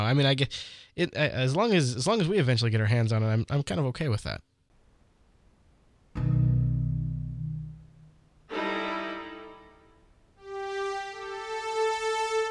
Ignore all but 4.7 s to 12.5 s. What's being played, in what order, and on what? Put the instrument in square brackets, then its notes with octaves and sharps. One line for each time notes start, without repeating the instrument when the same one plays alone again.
[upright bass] B1 D#3
[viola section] G3 D#4 E4 A4
[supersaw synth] G4
A4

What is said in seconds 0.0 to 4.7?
I mean, I get it as long as as long as we eventually get our hands on it. I'm I'm kind of okay with that.